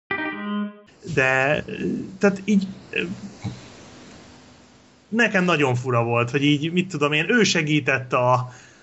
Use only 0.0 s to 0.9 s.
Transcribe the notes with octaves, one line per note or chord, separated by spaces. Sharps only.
G4
D#4
G4
G#3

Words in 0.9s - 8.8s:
de tehát így nekem nagyon fura volt, hogy így, mit tudom én, ő segített a,